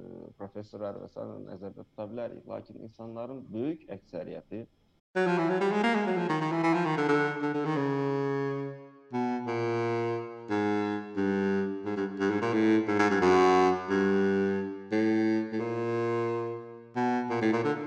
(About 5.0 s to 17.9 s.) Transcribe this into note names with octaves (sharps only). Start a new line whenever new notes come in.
F#3
F3
E3
F#3
G3
G#3
A#3
G#3
F#3
F3
D#3
D#3
E3
E3
F3
D#3
D3
D3
D3
D3
D#3
C#3
B2
A#2
G#2
G2
G#2
G2
G2
G#2
A#2
A2
G#2
G#2
G2
F#2
G2
A2
A2
A#2
B2
A#2
A2
A#2
D3